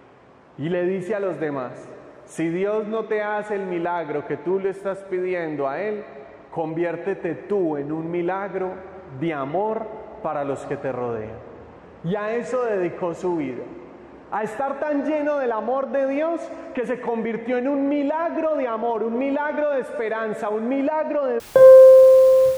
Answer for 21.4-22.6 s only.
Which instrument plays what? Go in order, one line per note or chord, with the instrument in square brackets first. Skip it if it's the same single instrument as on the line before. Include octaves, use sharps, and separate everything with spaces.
[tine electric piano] C5